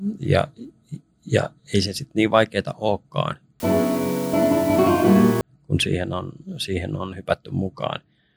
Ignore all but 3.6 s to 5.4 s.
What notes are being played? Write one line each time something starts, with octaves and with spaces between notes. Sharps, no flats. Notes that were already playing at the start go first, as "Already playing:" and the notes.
C#3 F#3 B3 D4 E4
D4 E4
D4 E4
D4 E4
F#4
D#4 F4
A#2 G3 A#3 E4 F#4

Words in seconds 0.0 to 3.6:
ja, ja ei se sitten niin vaikeaa olekaan,